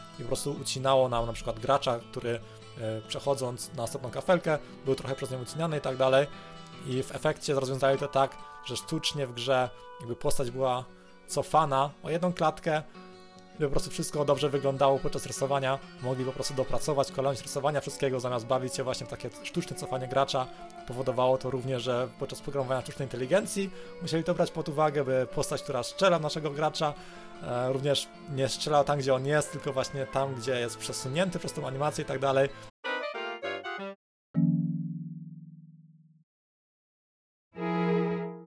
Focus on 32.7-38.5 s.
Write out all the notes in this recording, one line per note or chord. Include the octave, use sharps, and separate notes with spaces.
C4 D4 D#4 A#4 B4
D5 D#5
A3 A#3 F4 G4 A#4 F5
G2 E4 F4 C#5
F4 G4 G#4 F#5
G3
D#3 F3 A#3 C#4
F3 E4 G#4 A#4